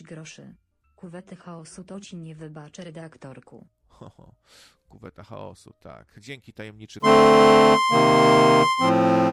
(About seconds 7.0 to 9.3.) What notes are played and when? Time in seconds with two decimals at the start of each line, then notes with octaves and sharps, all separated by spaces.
7.03 D3 A3 C4 C6
7.91 C3 D#3 A#3
8.80 A2 F3 C4